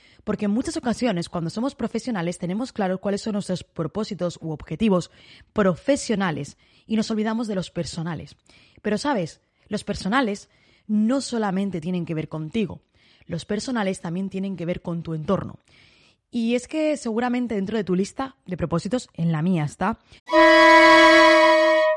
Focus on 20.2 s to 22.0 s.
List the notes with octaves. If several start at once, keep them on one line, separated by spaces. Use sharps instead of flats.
E4 D#5 B5 C#6